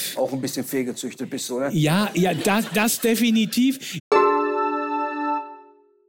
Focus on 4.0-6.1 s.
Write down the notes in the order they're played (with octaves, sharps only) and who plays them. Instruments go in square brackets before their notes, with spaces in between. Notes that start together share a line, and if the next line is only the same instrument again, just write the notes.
[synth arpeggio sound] D4 A5 E6 [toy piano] F#4 G#4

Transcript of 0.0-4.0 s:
auch ein bisschen fehlgezüchtet bist du, ne? ja, ja, das, das definitiv.